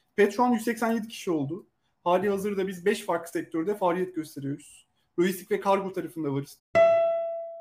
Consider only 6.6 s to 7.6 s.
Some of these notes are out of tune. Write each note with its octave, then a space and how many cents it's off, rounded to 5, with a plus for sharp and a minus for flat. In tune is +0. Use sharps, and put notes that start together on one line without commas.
E5 +25